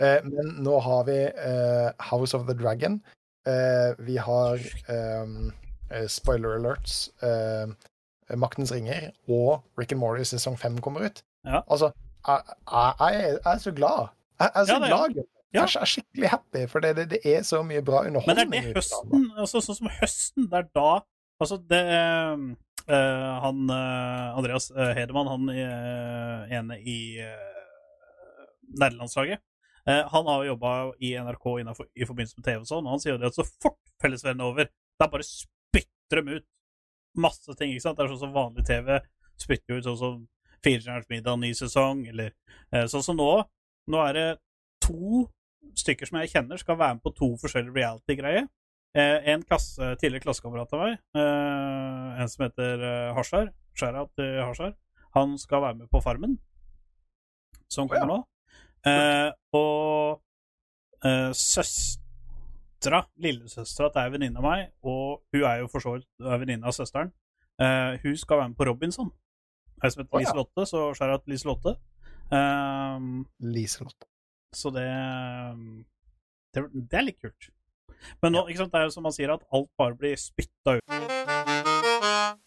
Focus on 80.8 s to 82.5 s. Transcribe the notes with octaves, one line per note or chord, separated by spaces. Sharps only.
D3 D4
A#3
C4
D3 D4
D3 D4
D#3 D#4
A#3 A#4
G#3 G#4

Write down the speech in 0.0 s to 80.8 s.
Eh, Men nå har vi eh, House of the Dragon. Eh, Vi har ehm, eh, spoiler alerts. eh, Maktens ringer og Rick and Morty sesong fem kommer ut. Ja. Altså, jeg, jeg, jeg, er, så glad. Jeg, jeg er så Ja, glad. Ja. Jeg er skikkelig happy, for det, det, det er så mye bra Men det er det høsten altså Sånn som høsten, det er da Altså, det eh, Han eh, Andreas eh, Hedemann, han eh, ene i nederlandslaget, eh, han har jobba i NRK innenfor, i forbindelse med TV og sånn, og han sier det at så fort fellesvennen er over, da bare spytter de ut masse ting, ikke sant? Det er sånn som vanlig TV spytter ut sånn som Firestjerners middag, ny sesong, eller eh, sånn som nå. Nå er det to stykker som jeg kjenner, skal være med på to forskjellige reality-greier. Eh, en klasse, tidligere klassekamerat av meg, eh, en som heter eh, Hashar, Shara til Hashar, han skal være med på Farmen, som kommer nå. Eh, og eh, søstera, lillesøstera til ei venninne av meg, og hun er jo for så vidt venninne av søsteren, eh, hun skal være med på Robinson. Ei som heter Liselotte, så Sherat Liselotte Liselotte. Liselott. så det, det Det er litt kult. Men nå, ikke sant, det er jo som man sier, at alt bare blir spytta